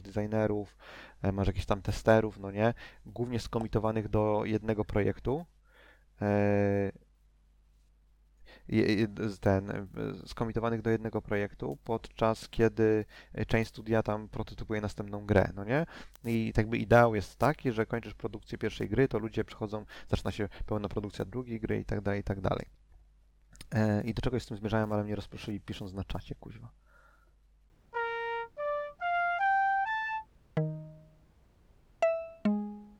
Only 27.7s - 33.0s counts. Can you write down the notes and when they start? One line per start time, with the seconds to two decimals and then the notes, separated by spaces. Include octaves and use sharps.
27.94 A#4
28.58 D5
29.01 F5
29.39 G5
29.86 A5
30.57 D#3
32.02 E5
32.45 G#3